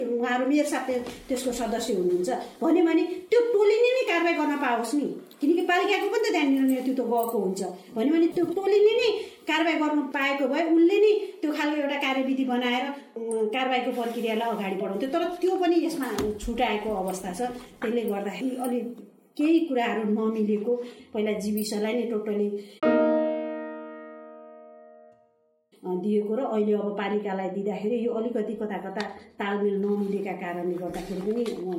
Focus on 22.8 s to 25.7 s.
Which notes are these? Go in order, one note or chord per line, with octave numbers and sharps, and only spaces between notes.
A#3 D#4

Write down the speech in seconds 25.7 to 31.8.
दिएको र अहिले अब पालिकालाई दिँदाखेरि यो अलिकति कता कता तालमेल नमिलेका कारणले गर्दाखेरि पनि